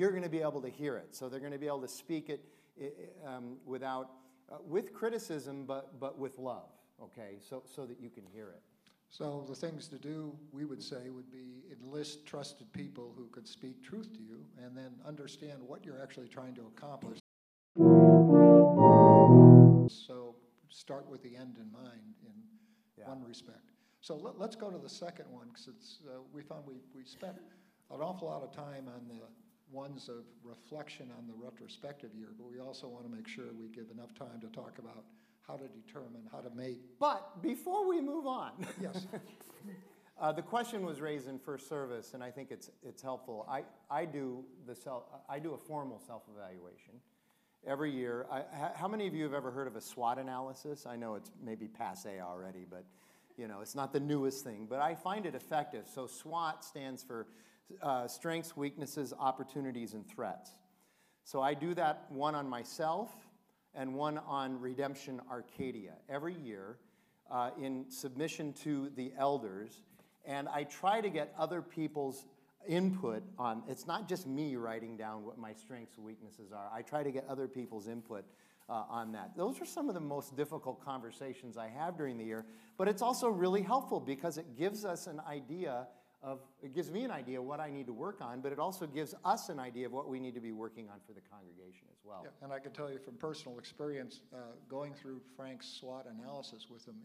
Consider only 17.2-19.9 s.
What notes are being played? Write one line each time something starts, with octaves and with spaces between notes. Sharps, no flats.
A#2 E3 F#3 A#3 E4
D3 F3 A#3 D4
A1 A#2 G#3 G4 C#5 A#5
B2 E3